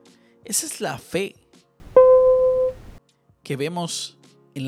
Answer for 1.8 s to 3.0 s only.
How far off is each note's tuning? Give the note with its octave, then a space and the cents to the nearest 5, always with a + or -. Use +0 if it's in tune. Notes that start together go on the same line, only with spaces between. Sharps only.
C5 -35